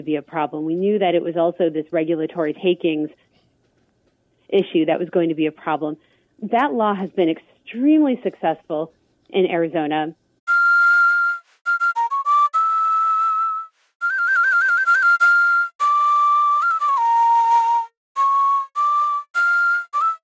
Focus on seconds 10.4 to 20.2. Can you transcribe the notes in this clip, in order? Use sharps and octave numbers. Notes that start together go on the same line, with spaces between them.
F6
F6
F6
A#5
C#6
D6
E6
F6
G6
F6
G6
F6
G6
F6
G6
F6
G6
F6
G6
F6
F6
D6
F6
E6
D6
C#6
A#5
C#6
D6
F6
D6
E6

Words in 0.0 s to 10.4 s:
be a problem. We knew that it was also this regulatory takings issue that was going to be a problem that law has been extremely successful in Arizona.